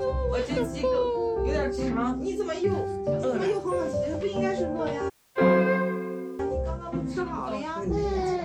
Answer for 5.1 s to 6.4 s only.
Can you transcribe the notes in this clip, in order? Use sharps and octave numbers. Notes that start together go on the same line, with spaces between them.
F#3 C4 F#4 A4 C5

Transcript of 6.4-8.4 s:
你刚刚不吃好了呀？